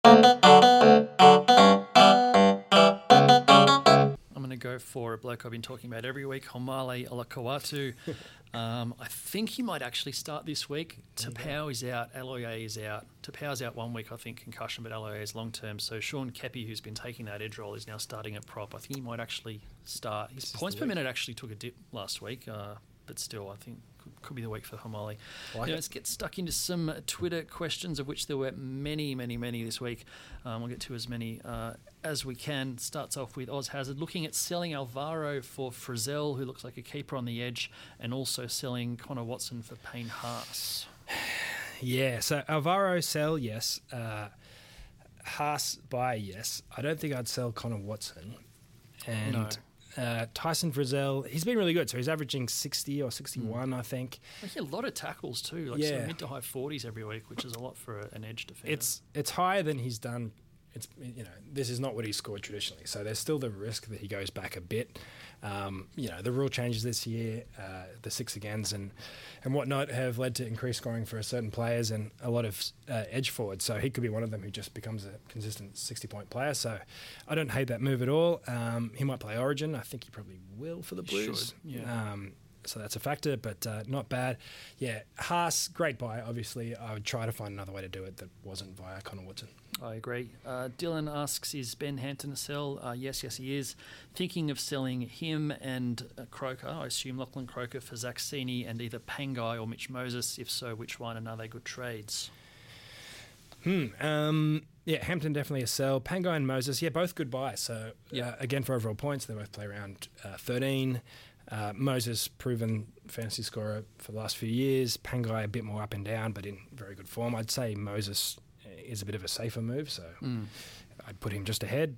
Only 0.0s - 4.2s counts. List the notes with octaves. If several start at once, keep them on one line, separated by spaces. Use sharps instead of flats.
D2 A#3
B3
D3 F#3 D4
B3
D2
D3 F#3
B3
G2 C#4
E3 G3 B3
G2
E3 G3
C#2 B3
B3
C#3 G3 C#4
C#4
C#2 E4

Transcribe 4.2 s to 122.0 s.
I'm going to go for a bloke I've been talking about every week, Haumole Olakau'atu. um, I think he might actually start this week. Taupau is out, Aloiai is out. Taupau's out one week, I think, concussion, but Aloiai is long term. So Sean Keppie, who's been taking that edge role, is now starting at prop. I think he might actually start. His This points per minute actually took a dip last week, uh, but still, I think could, be the week for Haumole. I like let's get stuck into some Twitter questions, of which there were many, many, many this week. Um, we'll get to as many uh, as we can. Starts off with Oz Hazard looking at selling Alvaro for Frizell, who looks like a keeper on the edge, and also selling Connor Watson for Payne Haas. Yeah, so Alvaro sell, yes. Uh, Haas buy, yes. I don't think I'd sell Connor Watson. And No. Uh, Tyson Frizell, he's been really good. So he's averaging 60 or 61, I think. A lot of tackles too, like sort of mid to high forties every week, which is a lot for an edge defender. It's it's higher than he's done. It's you know this is not what he's scored traditionally. So there's still the risk that he goes back a bit. Um, you know the rule changes this year, uh, the six agains and and whatnot have led to increased scoring for certain players and a lot of uh, edge forwards. So he could be one of them who just becomes a consistent 60 point player. So I don't hate that move at all. Um, he might play Origin. I think he probably will for the He Blues. should, yeah. Um, so that's a factor, but uh, not bad. Yeah, Haas, great buy. Obviously, I would try to find another way to do it that wasn't via Connor Watson. I agree. Uh, Dylan asks, is Ben Hampton a sell? Uh, yes, yes, he is. Thinking of selling him and uh, Croker, I assume Lachlan Croker for Zac Cini and either Pangai or Mitch Moses. If so, which one? And are they good trades? Hmm. Um, yeah, Hampton definitely a sell. Pangai and Moses, yeah, both good buys. So Yeah. uh, again, for overall points, they both play around uh, 13. Uh, Moses, proven fantasy scorer for the last few years. Pangai, a bit more up and down, but in very good form. I'd say Moses is a bit of a safer move, so Mm. I'd put him just ahead.